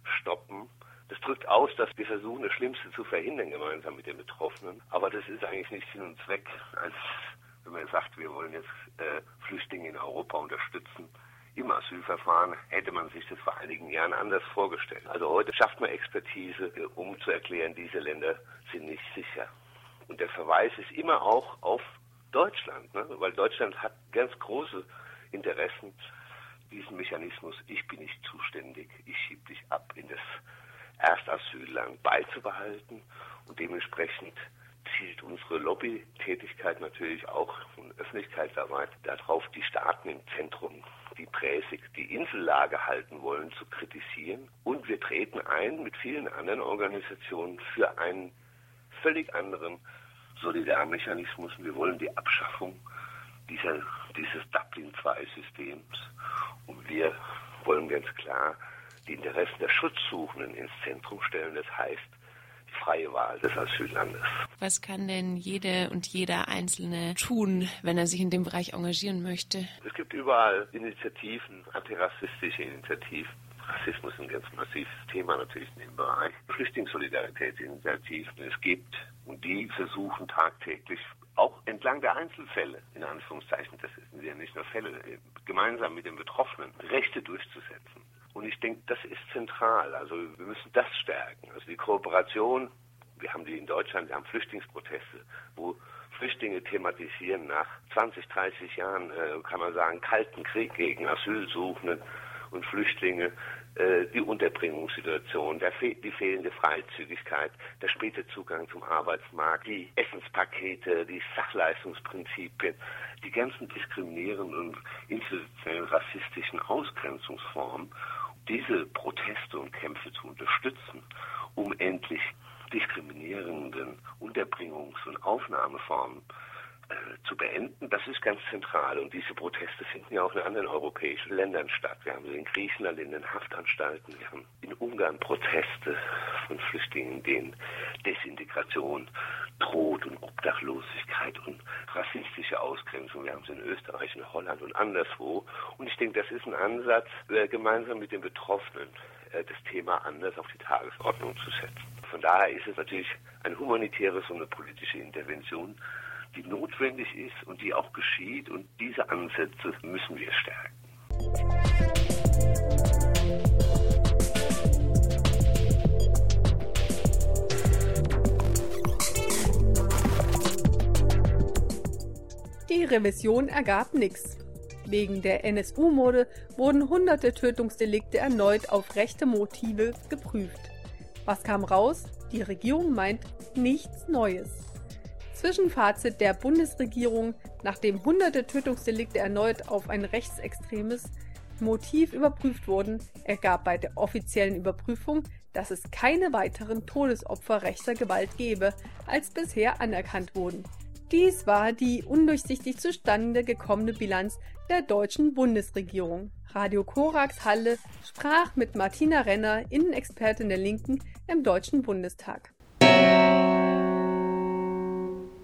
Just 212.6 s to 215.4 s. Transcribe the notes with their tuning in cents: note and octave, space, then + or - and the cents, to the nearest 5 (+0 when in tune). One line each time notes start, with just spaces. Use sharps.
F#3 +0 C4 +25 E5 -5